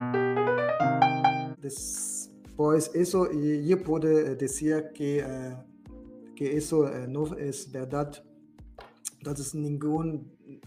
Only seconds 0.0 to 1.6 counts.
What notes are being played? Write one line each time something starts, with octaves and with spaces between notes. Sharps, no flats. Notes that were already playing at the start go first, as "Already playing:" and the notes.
Already playing: B2
G4
G#4
B4
D5
D#5
C3 D#3 F5
G5
G5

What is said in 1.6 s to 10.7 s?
después eso, y yo puedo decir que, eh, que eso eh, no es verdad. Entonces, ningún